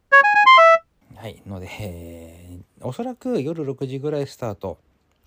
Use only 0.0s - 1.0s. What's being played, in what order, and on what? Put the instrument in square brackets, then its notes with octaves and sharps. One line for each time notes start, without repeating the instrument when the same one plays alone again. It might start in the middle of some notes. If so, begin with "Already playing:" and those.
[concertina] C#5
G#5
G#5
C6
E5